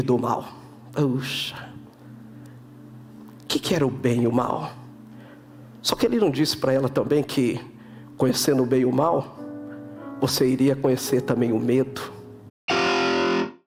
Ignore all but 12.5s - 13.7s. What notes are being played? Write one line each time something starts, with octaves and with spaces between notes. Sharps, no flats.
C4 F4 G4 F5 F#5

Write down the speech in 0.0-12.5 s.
do mal. Puxa, o que, que era o bem e o mal? Só que ele não disse para ela também que, conhecendo o bem e o mal, você iria conhecer também o medo